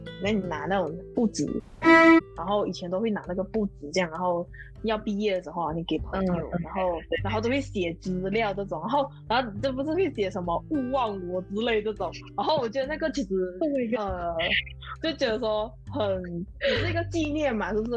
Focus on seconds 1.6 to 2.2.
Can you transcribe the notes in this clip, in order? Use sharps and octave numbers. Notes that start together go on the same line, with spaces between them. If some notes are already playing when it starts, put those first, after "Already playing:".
E4